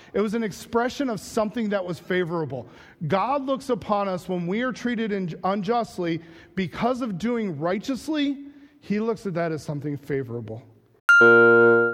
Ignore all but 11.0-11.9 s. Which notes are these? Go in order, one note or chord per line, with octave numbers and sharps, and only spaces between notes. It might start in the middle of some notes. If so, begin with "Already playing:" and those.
F6
A#2